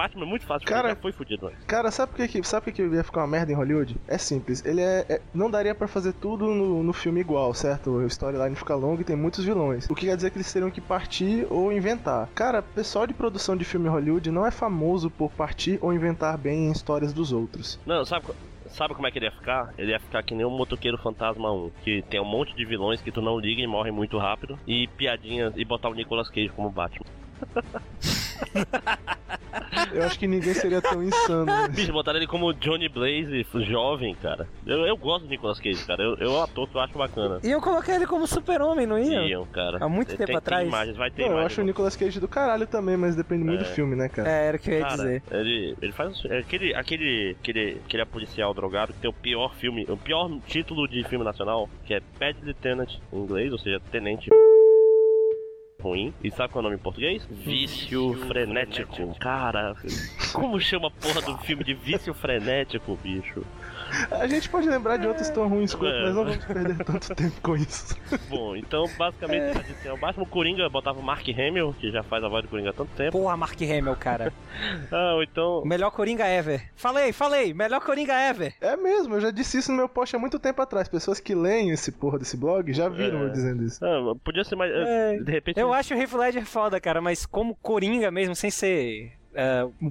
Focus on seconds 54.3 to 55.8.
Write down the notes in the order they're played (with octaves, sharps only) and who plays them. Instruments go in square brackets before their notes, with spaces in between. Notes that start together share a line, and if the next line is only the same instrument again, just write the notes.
[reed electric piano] A4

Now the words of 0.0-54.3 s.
Batman é muito fácil, porque Cara- foi fudido antes. Cara, sabe por que, sabe por que que ia ficar uma merda em Hollywood? É simples. Ele é. é- não daria pra fazer tudo no, no filme igual, certo? O storyline fica longo e tem muitos vilões. O que quer dizer que eles teriam que partir ou inventar. Cara, pessoal de produção de filme Hollywood não é famoso por partir ou inventar bem em histórias dos outros. Não, sabe, sabe como é que ele ia ficar? Ele ia ficar que nem um motoqueiro fantasma 1, que tem um monte de vilões que tu não liga e morrem muito rápido, e piadinhas, e botar o Nicolas Cage como Batman. Eu acho que ninguém seria tão insano. né? Bicho, botaram ele como Johnny Blaze, jovem, cara. Eu, eu gosto do Nicolas Cage, cara. Eu, eu é ator que eu acho bacana. E eu coloquei ele como super-homem, não ia? Iam, cara. Há muito Tem- tempo tem atrás. imagens, vai ter Não, eu acho o Nicolas Cage do caralho também, mas depende muito É. do filme, né, cara? É, era o que eu ia Cara, dizer. ele, ele faz é aquele, aquele, aquele, aquele policial drogado que tem o pior filme, o pior título de filme nacional, que é Bad Lieutenant em inglês, ou seja, tenente